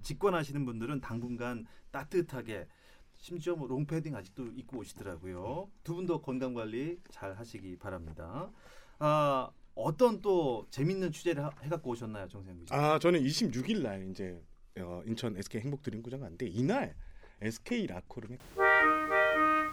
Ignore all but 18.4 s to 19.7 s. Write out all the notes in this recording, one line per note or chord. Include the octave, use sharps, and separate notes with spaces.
G4 A#4 D#5
D#4
G4 A#4 D#5
D#4